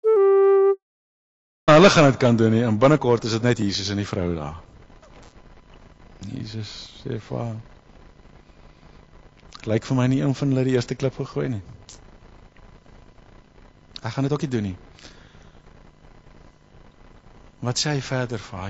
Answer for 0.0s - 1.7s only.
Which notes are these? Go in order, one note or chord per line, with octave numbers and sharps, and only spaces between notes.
A4
G4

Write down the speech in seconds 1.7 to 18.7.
hulle gaan dit kan doen nie. En binnekort is dit net Jesus en die vrou daar. Jesus sê vir Lyk vir my nie een van hulle die eerste klip gegooi nie. Ek gaan dit ook nie doen nie. Wat sê hy verder vir haar?